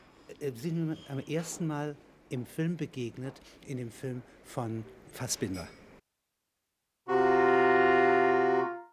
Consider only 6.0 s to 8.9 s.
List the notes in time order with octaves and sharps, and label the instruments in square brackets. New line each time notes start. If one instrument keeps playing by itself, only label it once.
[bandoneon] C3 F#4 [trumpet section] F4 A#5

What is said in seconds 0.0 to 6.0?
äh, sind am ersten Mal im Film begegnet, in dem Film von Fassbinder.